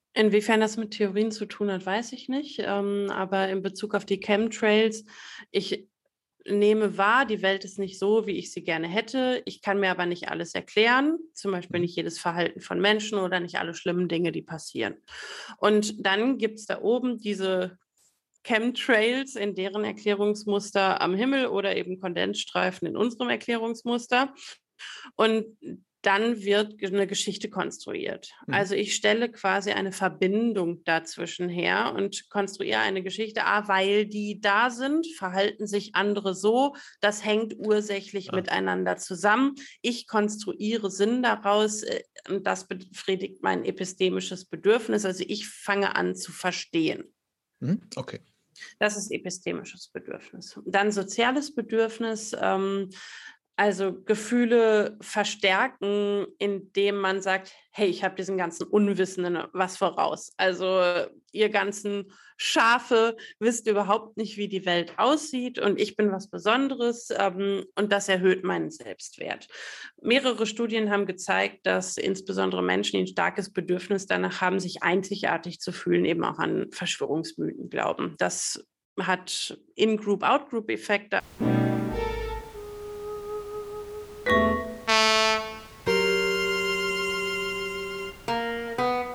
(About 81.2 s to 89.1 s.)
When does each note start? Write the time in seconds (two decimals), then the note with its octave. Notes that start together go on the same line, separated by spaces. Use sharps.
81.41 B2 G3 A3 C#4 D#4
81.92 G#1 A4 A#4
82.53 G#4
84.26 E1 A3 B4 C#6 A#6 B6
84.88 A3
85.87 F#3 G4 A#4 C6 F6
88.28 A#3
88.78 B3